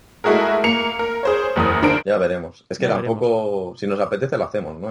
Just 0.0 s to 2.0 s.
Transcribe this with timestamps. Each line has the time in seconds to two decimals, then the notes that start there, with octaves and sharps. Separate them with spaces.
0.24 G#3 A3 E4 F#4 G#4 A#4
0.64 A#3 C#7 F7
0.99 A#4
1.23 G#4 C5 C#5
1.56 F#1 E2 A#4 D#6
1.82 D3 D4 A#4 C5 D7